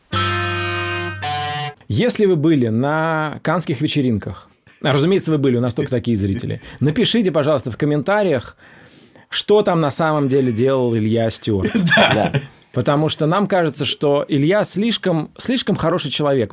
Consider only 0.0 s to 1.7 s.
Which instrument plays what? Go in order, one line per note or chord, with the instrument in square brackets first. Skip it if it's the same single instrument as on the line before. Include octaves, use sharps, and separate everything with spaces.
[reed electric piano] G2 E6 [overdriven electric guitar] F3 [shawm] D#4
[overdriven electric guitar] A4 F#5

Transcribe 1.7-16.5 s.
Если вы были на канских вечеринках, а, разумеется, вы были, у нас только такие зрители, напишите, пожалуйста, в комментариях, что там на самом деле делал Илья Стюарт. Да. Потому что нам кажется, что Илья слишком, слишком хороший человек.